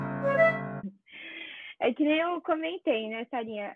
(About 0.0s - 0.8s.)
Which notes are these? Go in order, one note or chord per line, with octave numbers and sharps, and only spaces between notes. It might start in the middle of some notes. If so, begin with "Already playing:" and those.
Already playing: G1 C#3
C#5
E5